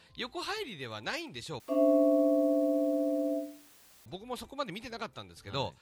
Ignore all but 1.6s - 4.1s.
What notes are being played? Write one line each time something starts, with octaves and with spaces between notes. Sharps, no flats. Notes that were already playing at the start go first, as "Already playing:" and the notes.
C#4 D4 C5 E5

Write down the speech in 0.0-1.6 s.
横入りではないんでしょう。